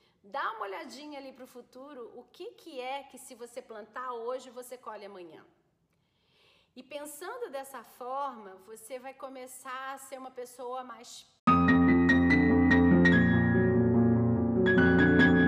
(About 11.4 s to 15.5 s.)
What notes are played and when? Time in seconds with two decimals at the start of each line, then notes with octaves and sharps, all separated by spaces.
11.47 F2 D#6
11.68 F2 A#6
11.88 F3 B6
12.09 F2 A#6
12.29 D3 B6
12.50 F2
12.70 F2 A#6
12.91 F3
13.05 A#6
13.12 A#2 G#6
13.33 A#2
13.53 F#3
13.74 A#2
13.94 A#2
14.16 A#2
14.36 A#2
14.56 F#3
14.66 G#6
14.77 F2 F#6
14.98 D3 G#6
15.19 F2 G#6